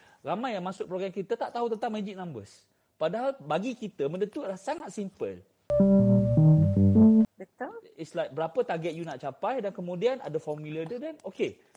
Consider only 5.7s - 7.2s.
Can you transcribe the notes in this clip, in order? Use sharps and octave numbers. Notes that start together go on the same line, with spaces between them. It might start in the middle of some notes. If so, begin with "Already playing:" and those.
Already playing: C2 D5
G3
A#2
C2
D#3
G2
G2
A3